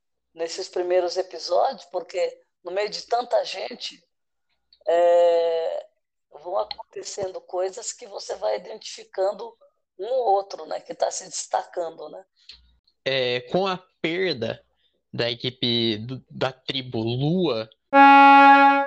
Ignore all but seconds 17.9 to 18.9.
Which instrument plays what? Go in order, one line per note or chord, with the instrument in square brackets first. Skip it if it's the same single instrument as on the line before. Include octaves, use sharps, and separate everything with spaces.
[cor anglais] C#4